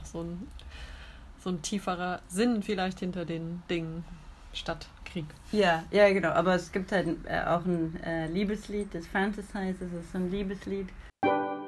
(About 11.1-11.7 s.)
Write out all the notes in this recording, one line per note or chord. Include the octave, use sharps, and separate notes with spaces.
D4 G4 B4 G5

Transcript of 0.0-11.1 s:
so ein, so ein tieferer Sinn vielleicht hinter den Dingen statt Krieg. Ja, ja, genau. Aber es gibt halt äh, auch ein äh, Liebeslied, das Fantasize, das ist ein Liebeslied.